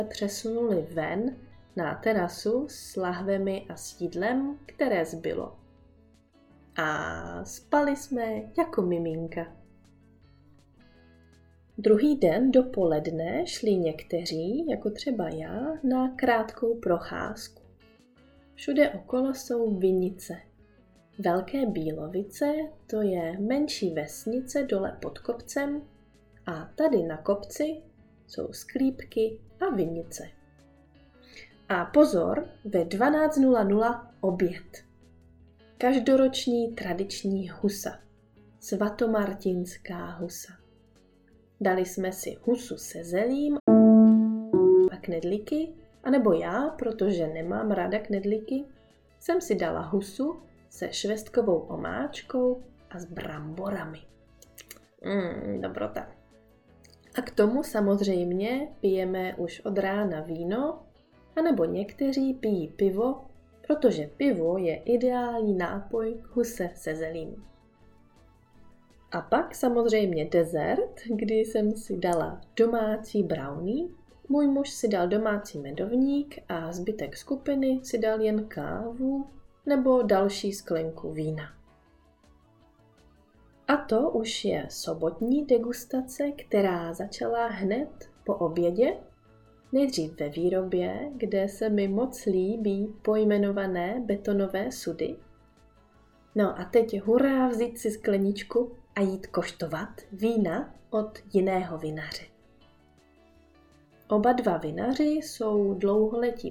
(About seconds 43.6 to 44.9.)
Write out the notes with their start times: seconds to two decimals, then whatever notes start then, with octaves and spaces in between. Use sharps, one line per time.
43.68 A3
44.53 F#3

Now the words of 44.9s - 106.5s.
a knedlíky, anebo já, protože nemám ráda knedlíky, jsem si dala husu se švestkovou omáčkou a s bramborami. Mmm, dobrota. A k tomu samozřejmě pijeme už od rána víno, anebo někteří pijí pivo, protože pivo je ideální nápoj k huse se zelím. A pak samozřejmě dezert, kdy jsem si dala domácí brownie, můj muž si dal domácí medovník a zbytek skupiny si dal jen kávu nebo další sklenku vína. A to už je sobotní degustace, která začala hned po obědě, nejdřív ve výrobě, kde se mi moc líbí pojmenované betonové sudy. No a teď hurá vzít si skleničku a jít koštovat vína od jiného vinaře. Oba dva vinaři jsou dlouholetí